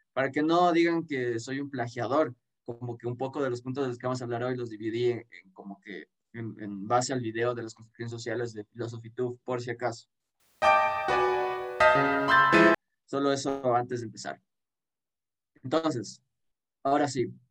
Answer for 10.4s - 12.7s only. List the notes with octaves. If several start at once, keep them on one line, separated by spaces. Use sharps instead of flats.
D#5 G5 A5 D6 G6 D7
F#4 B4 D5 G#5
D#5 F5 A5 D#6 G6 B6
C#3
B5 C6 E6 G6 A6
E3 F3 G#3 E5 A6 D#7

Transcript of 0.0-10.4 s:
para que no digan que soy un plagiador, como que un poco de los puntos de los que vamos a hablar hoy los dividí en, como que en, base al video de las construcciones sociales de Philosophy Tube, por si acaso.